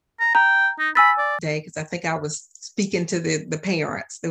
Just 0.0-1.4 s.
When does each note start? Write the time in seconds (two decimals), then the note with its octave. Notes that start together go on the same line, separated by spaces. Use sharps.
0.20 A#5
0.35 G5 A#5
0.79 D#4
0.95 G#5 B5 E6 A6
1.18 D5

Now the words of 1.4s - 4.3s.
day because I think I was speaking to the, the parents. There